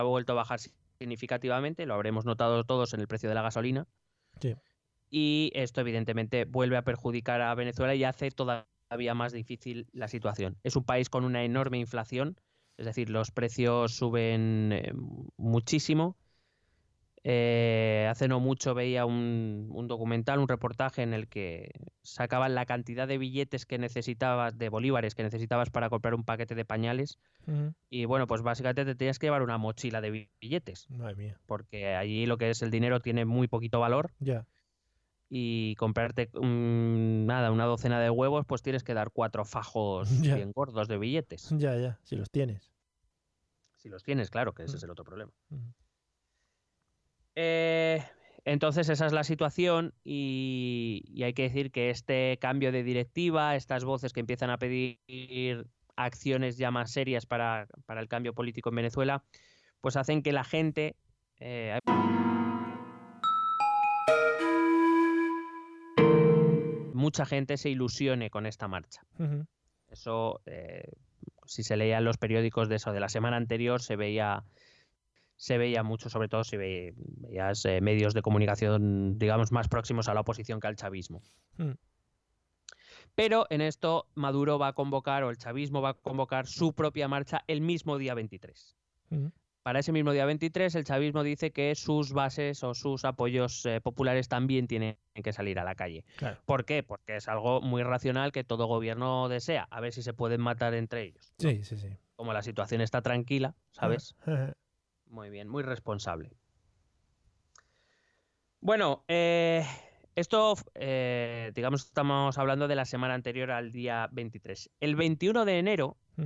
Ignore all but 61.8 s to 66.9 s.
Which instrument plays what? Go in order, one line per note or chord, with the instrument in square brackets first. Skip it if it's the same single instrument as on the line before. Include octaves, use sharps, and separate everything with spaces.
[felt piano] G#2 B3 [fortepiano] B2 B5 [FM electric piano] F#3 E4 F4 [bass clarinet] A#3
[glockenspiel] E6
G#5
D#7
[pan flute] A#4 [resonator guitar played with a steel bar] D#5
[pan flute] E4
[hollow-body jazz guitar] B1 D3 E3 A3 A#4 C6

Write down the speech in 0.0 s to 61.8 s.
vuelto a bajar significativamente, lo habremos notado todos en el precio de la gasolina, Sí. y esto evidentemente vuelve a perjudicar a Venezuela y hace todavía más difícil la situación. Es un país con una enorme inflación, es decir, los precios suben eh, muchísimo. Eh, hace no mucho veía un, un documental, un reportaje en el que sacaban la cantidad de billetes que necesitabas, de bolívares que necesitabas para comprar un paquete de pañales. Y bueno, pues básicamente te tenías que llevar una mochila de billetes, Madre mía. porque allí lo que es el dinero tiene muy poquito valor Ya. y comprarte nada, una docena de huevos, pues tienes que dar cuatro fajos Ya. bien gordos de billetes. Ya, ya. Si los tienes. Si los tienes, claro, que ese es el otro problema. Eh, entonces esa es la situación y, y hay que decir que este cambio de directiva, estas voces que empiezan a pedir acciones ya más serias para, para el cambio político en Venezuela, pues hacen que la gente, eh,